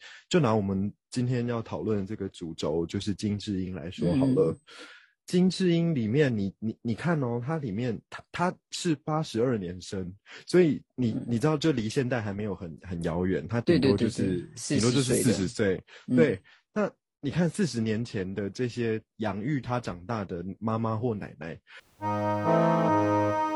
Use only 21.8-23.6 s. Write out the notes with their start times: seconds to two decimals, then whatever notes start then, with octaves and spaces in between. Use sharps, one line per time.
22.01 G#2 D#4
22.44 E3 A3 C4
22.87 G#2